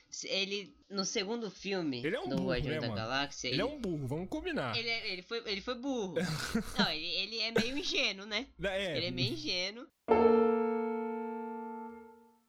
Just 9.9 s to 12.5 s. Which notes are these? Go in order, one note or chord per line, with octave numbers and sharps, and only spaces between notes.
A#3 A4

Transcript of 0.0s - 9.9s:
ele no segundo filme ele é um do burro, Guardião né, da mano? Galáxia, ele, ele, é um burro, vamos combinar. Ele, é, ele, foi, ele foi burro. Não, ele, ele é meio ingênuo, né? É, ele é meio ingênuo.